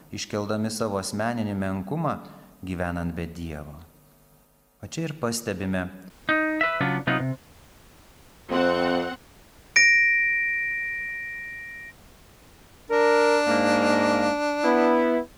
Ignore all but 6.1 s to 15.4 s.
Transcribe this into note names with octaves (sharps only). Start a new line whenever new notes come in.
D#4
B4 E5
C#3 F#3 B3 D4 F4
C3 F#3 B3 D#4 F4
C3
F2 C4 F#5
A#6 D7
D4 A#4
G#2 A#3
B3 E4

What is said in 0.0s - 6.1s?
iškeldami savo asmeninį menkumą, gyvenant be Dievo. O čia ir pastebime,